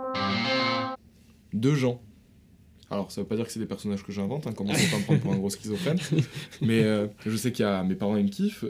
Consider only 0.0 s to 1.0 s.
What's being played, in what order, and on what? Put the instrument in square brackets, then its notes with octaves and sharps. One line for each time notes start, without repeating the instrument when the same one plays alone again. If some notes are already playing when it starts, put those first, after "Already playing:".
Already playing: [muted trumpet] C4
[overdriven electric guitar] G2
A#2
[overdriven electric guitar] C3 [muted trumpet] C4
[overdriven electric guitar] A#2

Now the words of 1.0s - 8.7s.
de gens. Alors, ça veut pas dire que c'est des personnages que j'invente, hein, commencez pas à me prendre pour un gros schizophrène. Mais euh, je sais qu'il y a mes parents, ils me kiffent.